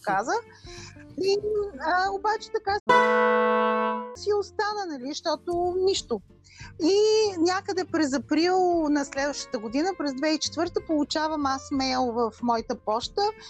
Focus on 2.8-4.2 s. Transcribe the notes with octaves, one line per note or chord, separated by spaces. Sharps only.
A3 B4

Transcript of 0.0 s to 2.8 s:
каза. И, а, обаче така